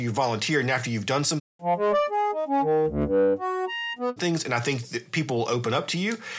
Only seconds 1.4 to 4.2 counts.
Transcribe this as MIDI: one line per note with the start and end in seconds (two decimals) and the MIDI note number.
1.62 1.74 53
1.76 1.92 56
1.92 2.07 74
2.10 2.31 68
2.32 2.44 63
2.48 2.61 61
2.62 2.86 51
2.87 3.04 38
3.04 3.33 43
3.39 3.65 66
3.68 3.93 82
3.99 4.09 59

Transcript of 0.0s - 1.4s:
you volunteer and after you've done some